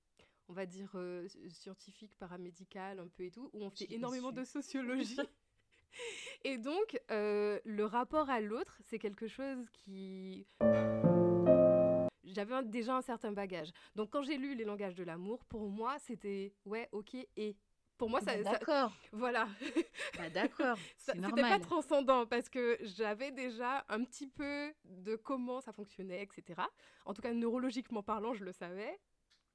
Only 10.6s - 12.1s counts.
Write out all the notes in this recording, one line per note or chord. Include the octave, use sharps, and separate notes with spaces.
A2 D5
F3
C4 D#5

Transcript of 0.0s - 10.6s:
on va dire euh, scientifique, paramédical, un peu et tout, où on fait énormément de sociologie. et donc, euh, le rapport à l'autre, c'est quelque chose qui...